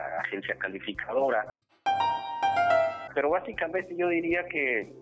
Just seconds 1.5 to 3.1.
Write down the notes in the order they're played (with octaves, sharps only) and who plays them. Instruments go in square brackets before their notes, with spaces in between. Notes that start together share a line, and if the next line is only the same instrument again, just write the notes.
[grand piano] G5
A#5
G5
F5
E5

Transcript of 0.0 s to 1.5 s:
agencia calificadora.